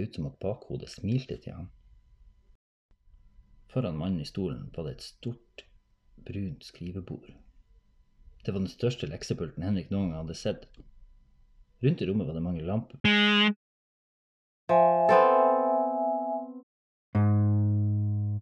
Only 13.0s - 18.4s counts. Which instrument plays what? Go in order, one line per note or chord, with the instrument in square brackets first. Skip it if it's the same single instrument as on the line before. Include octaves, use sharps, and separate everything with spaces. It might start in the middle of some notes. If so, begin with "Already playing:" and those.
[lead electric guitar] G#3
[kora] F3 [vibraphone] E5 G#5
[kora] B3 C4 A4
[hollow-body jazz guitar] G#2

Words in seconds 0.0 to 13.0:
ut som at bakhodet smilte til ham. Foran mannen i stolen var det et stort, brunt skrivebord. Det var den største leksepulten Henrik noen gang hadde sett. Rundt i rommet var det mange lamper